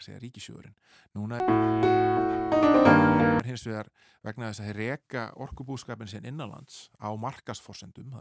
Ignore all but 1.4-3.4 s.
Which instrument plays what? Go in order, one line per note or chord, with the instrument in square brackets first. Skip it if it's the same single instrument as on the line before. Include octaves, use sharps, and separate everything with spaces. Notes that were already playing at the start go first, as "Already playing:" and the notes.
Already playing: [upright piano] F#4
A2
F#4
A2
D#4
D4
C4
G2 D#3 A#3
A#3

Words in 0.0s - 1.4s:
segja ríkisjóðurinn núna